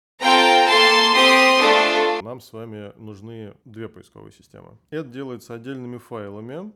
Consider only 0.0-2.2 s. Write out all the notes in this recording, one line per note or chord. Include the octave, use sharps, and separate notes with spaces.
C4 F4 A4 G5 A#5
A#3 F4 A4 A5 C6
C4 G4 C6 D#6
A3 D4 F4 A4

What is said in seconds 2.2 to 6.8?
Нам с вами нужны две поисковые системы. Это делается отдельными файлами.